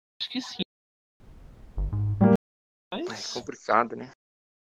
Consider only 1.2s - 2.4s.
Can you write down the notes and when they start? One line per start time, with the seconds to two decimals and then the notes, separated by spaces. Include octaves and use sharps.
1.77 G1
1.92 G#2
2.21 A2 G3 A#3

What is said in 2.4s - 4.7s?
É Mas complicado, né?